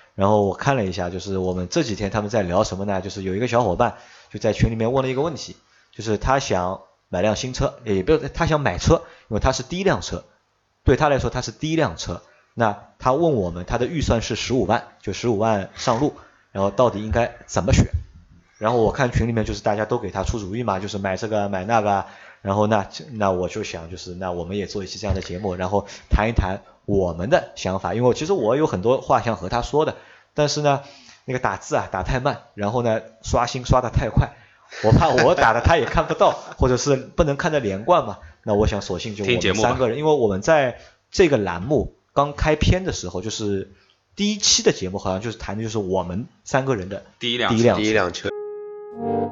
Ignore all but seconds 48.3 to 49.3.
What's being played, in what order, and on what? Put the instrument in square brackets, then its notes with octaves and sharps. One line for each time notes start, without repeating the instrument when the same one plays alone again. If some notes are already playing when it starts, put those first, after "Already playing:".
Already playing: [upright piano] G#4
[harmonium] G2 D3 G3 A#3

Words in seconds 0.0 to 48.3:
然后我看了一下，就是我们这几天他们在聊什么呢？就是有一个小伙伴就在群里面问了一个问题，就是他想买辆新车，也不是他想买车，因为他是第一辆车，对他来说他是第一辆车。那他问我们，他的预算是十五万，就十五万上路，然后到底应该怎么选？然后我看群里面就是大家都给他出主意嘛，就是买这个买那个，然后那那我就想就是那我们也做一期这样的节目，然后谈一谈我们的想法，因为其实我有很多话想和他说的，但是呢那个打字啊打太慢，然后呢刷新刷的太快，我怕我打的他也看不到， 或者是不能看得连贯嘛，那我想索性就我们三个人，因为我们在这个栏目刚开篇的时候，就是第一期的节目，好像就是谈的就是我们三个人的第一辆第一辆第一辆车。